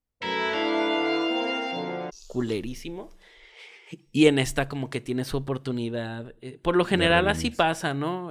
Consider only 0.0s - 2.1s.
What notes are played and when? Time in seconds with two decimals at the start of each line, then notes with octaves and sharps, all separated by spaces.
0.22 F#2 A3 E4 B4 A#5
0.54 D4 E4 F5
0.97 D3
1.30 A#3 C4 A#4
1.73 B2 D3 F3